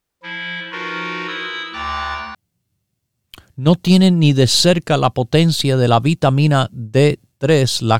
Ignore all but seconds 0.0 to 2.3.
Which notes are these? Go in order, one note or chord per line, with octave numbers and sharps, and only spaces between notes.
F3 E4
F3 D#4 F4 F#4 A#4 B4
E4 D#6 E6
D2 G5 A#5 D6 F#6 A6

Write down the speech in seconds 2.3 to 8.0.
No tiene ni de cerca la potencia de la vitamina D3, la